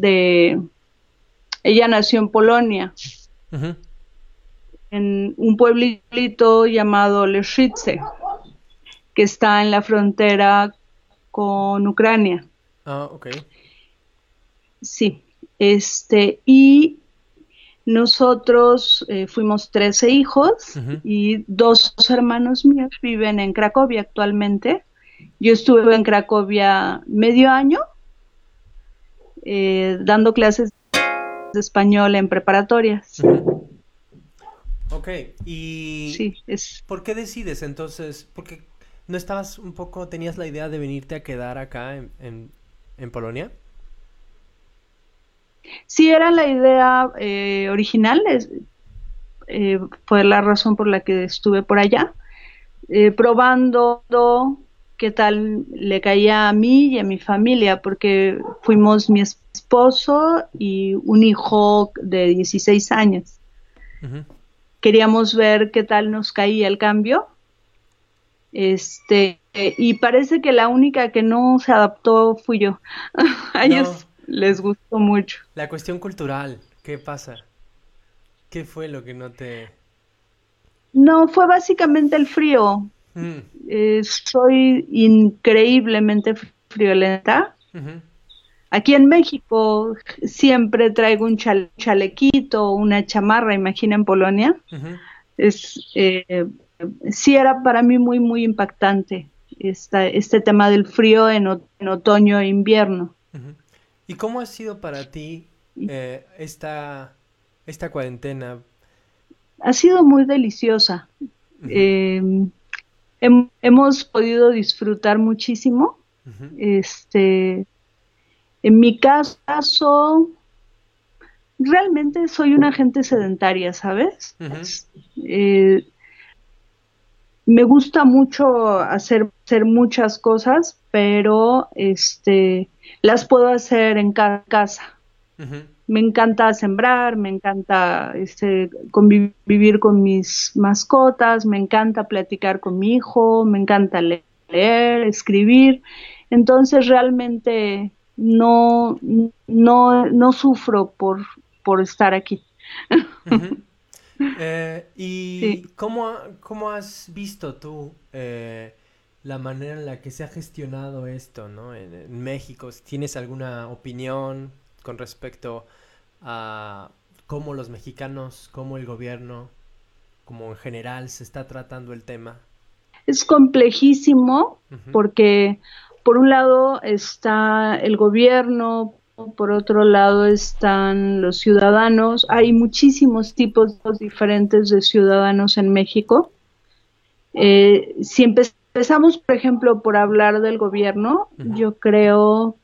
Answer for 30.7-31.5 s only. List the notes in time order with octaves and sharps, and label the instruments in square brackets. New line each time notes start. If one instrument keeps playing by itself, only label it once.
[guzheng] F4 G#4 C5 C#5 D#5